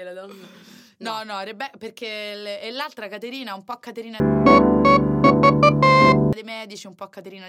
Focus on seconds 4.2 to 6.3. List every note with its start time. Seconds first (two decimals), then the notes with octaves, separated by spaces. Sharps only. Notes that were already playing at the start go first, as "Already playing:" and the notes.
Already playing: D2 D3 G3 B3 E4
4.45 D2 D3 G3 B3 E4 C#5
4.85 C#5
5.23 D2 D3 G3 B3 E4 C#5
5.43 C#5
5.63 D5
5.83 C5
6.01 D2 D3 G3 B3 E4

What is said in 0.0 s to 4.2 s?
la donna. No, no, Rebecca, perché le- e l'altra Caterina, un po' Caterina